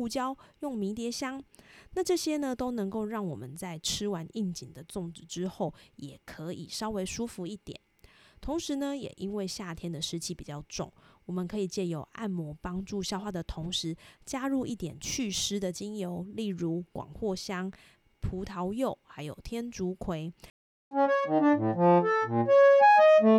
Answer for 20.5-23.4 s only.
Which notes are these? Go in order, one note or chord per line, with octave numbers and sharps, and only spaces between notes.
C#4
C#5
D#3
D4
A2
F3
A4
A#2
C#5
G#5
D#5
A3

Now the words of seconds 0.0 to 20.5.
胡椒用迷迭香，那这些呢都能够让我们在吃完应景的粽子之后，也可以稍微舒服一点。同时呢，也因为夏天的湿气比较重，我们可以借由按摩帮助消化的同时，加入一点祛湿的精油，例如广藿香、葡萄柚还有天竺葵